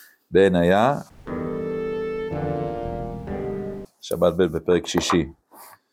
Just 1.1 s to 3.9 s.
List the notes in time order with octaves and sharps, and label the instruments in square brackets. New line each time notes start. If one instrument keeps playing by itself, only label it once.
[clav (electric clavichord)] E2 G2 D#3 [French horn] A4
[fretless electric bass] F2 D3 E3 [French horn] A#2
[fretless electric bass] E1 C2
[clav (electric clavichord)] F#2 B2 D3 [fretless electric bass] G3 [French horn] G#3